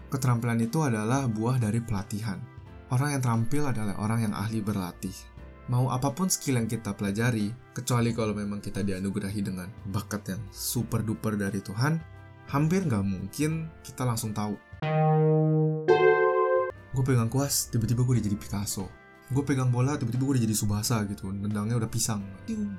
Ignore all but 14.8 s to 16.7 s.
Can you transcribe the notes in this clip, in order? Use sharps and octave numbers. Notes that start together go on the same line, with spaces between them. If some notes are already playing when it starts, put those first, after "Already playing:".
D#3
F#4 A4 C5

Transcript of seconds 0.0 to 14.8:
keterampilan itu adalah buah dari pelatihan Orang yang terampil adalah orang yang ahli berlatih. Mau apa pun skill yang kita pelajari, kecuali kalau memang kita dianugerahi dengan bakat yang super duper dari Tuhan, hampir nggak mungkin kita langsung tahu.